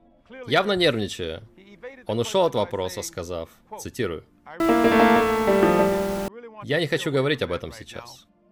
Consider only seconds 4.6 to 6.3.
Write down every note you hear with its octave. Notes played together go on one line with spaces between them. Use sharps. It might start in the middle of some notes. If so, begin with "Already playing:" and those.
Already playing: E4
A#3
A#3
A3
A#3
A3
G3
F3
G3